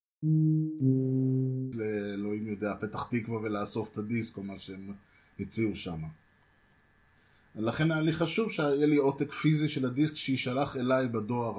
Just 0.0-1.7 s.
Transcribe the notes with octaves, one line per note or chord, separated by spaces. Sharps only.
D#3
C3